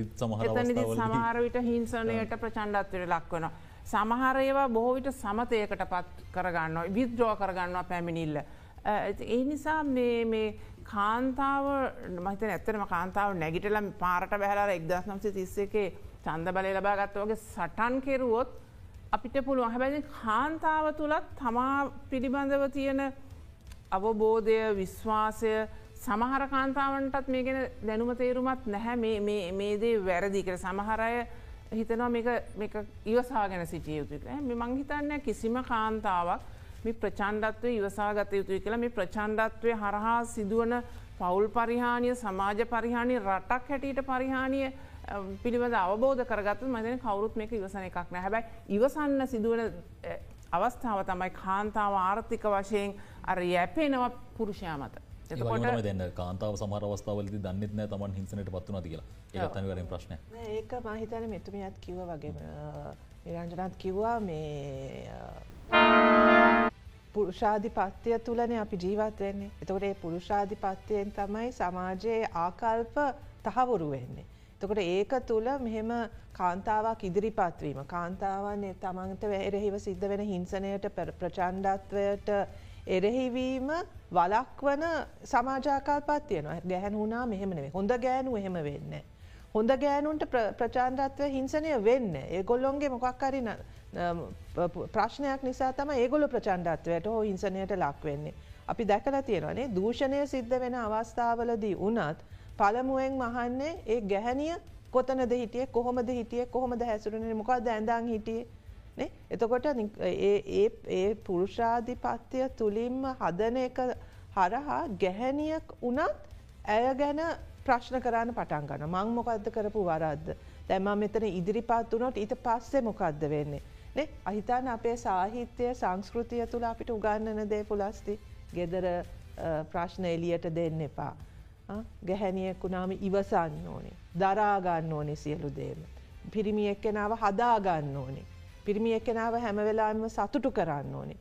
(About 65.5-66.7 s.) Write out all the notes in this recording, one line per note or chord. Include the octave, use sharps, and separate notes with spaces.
A#2 A3 D#4 F4
F4